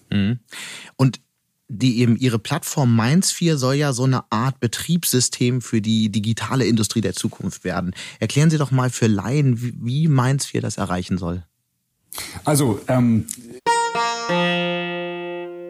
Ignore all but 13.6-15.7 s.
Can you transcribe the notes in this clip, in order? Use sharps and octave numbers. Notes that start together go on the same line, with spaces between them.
A#4
A#3
F3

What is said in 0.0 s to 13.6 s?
Mhm. Und die eben ihre Plattform 4 soll ja so eine Art Betriebssystem für die digitale Industrie der Zukunft werden. Erklären Sie doch mal für Laien, wie 4 das erreichen soll. Also ähm,